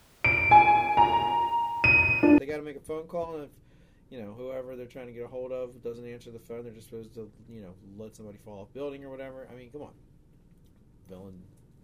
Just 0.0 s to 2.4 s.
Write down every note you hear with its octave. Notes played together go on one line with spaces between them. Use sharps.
D7
G#5
A#5
D#7
D4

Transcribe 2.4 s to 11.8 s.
They got to make a phone call, and if you know whoever they're trying to get a hold of doesn't answer the phone, they're just supposed to you know let somebody fall off building or whatever. I mean, come on, villain